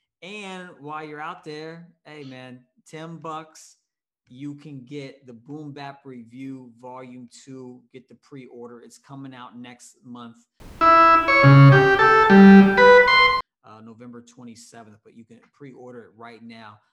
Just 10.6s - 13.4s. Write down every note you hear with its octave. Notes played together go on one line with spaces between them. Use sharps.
E4
C#5
C#3
G4
A4
G3
B4
C6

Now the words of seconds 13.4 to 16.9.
uh, November 27th, but you can pre-order it right now.